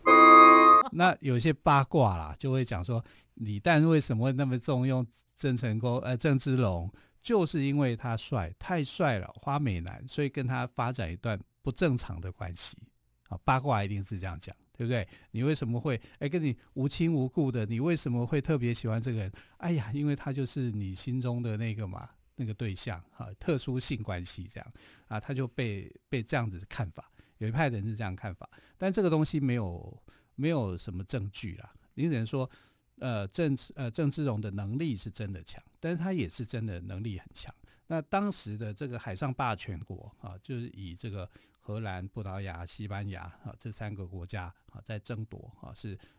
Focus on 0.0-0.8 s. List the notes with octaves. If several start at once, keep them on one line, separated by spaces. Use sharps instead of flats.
F2 E4 D#5 C6 C#6 D#6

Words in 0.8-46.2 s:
那有些八卦啦，就会讲说，李旦为什么会那么重用郑成功？呃，郑芝龙，就是因为他帅，太帅了，花美男，所以跟他发展一段不正常的关系。啊，八卦一定是这样讲。对不对？你为什么会哎跟你无亲无故的？你为什么会特别喜欢这个人？哎呀，因为他就是你心中的那个嘛，那个对象哈，特殊性关系这样啊，他就被被这样子看法。有一派人是这样看法，但这个东西没有没有什么证据啦。你只能说呃郑呃郑芝龙的能力是真的强，但是他也是真的能力很强。那当时的这个海上霸权国啊，就是以这个荷兰、葡萄牙、西班牙啊这三个国家啊在争夺啊，是